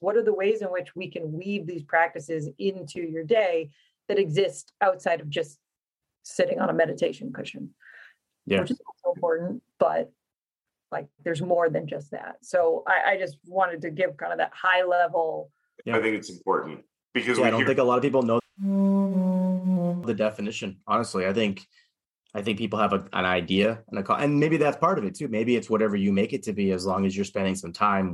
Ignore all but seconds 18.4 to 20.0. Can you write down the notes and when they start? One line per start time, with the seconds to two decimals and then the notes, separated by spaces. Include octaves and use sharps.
18.58 G3
19.10 F#3
19.63 F#3
19.77 F3